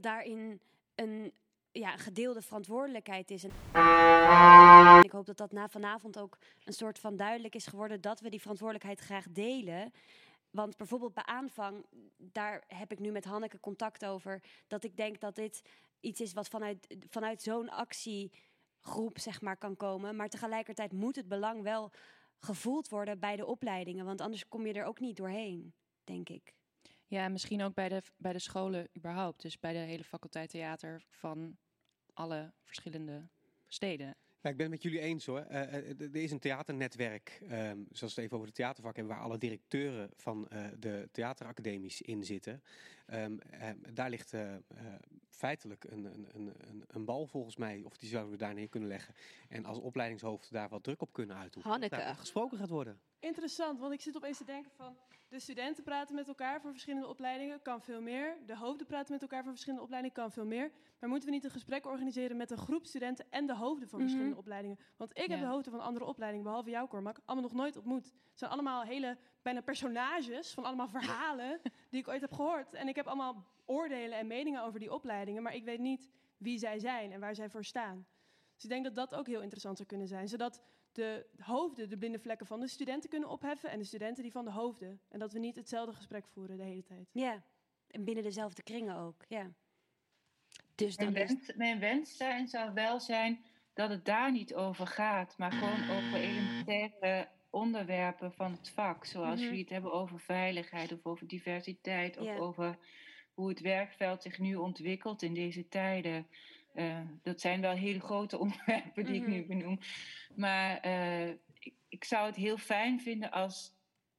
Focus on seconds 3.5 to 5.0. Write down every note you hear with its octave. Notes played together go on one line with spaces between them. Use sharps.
E3
F3